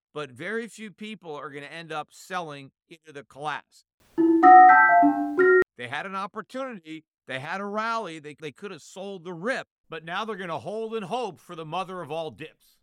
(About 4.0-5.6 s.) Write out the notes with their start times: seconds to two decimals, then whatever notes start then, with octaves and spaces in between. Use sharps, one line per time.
4.18 E4 F4
4.42 D4 F4 F#5 D#6 E6 A#6
4.69 A5 E6 G6 B6
4.89 F5
5.03 D4
5.38 F#4 F6 A#6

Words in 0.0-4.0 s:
but very few people are going to end up selling into the collapse.